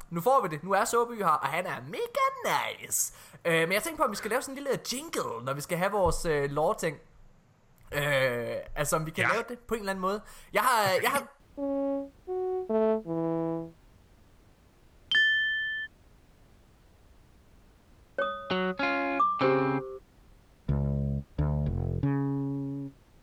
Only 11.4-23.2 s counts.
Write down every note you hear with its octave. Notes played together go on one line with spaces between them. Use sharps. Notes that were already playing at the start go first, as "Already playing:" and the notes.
C#4
F#4
A3
E3
A6 G7
C#5 D#6
F#3
C#4 F4
D6
C#3 C4 G4 C5 E6
C#2
D2
F1
C#3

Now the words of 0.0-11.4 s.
Nu får vi det. Nu er Soby her, og han er mega nice. Øh, men jeg tænkte på, om vi skal lave sådan en lille jingle, når vi skal have vores øh, lore-ting. Øh, altså om vi kan. Ja. lave det på en eller anden måde. Jeg har, jeg har,